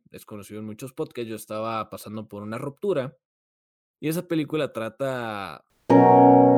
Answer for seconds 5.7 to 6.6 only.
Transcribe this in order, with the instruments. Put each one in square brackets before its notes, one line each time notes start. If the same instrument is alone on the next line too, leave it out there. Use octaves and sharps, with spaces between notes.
[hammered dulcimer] B2 F#3 C#4 A#4